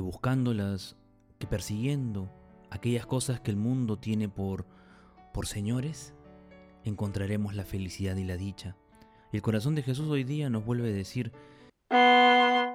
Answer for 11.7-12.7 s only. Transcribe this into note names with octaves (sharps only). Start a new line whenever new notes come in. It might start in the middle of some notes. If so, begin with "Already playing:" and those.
B3 C6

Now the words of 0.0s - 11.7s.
buscándolas, que persiguiendo aquellas cosas que el mundo tiene por, por señores, encontraremos la felicidad y la dicha. El corazón de Jesús hoy día nos vuelve a decir